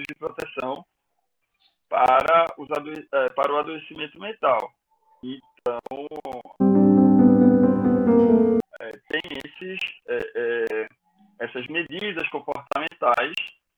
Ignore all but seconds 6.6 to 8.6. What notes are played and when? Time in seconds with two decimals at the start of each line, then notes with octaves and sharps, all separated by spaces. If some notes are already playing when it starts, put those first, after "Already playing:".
Already playing: G3 C4
6.75 D4
6.97 C4
7.19 B3
7.41 B3
7.63 C4
7.85 B3
8.07 A#3
8.28 A3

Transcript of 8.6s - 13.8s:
é, tem esses, é, é, essas medidas comportamentais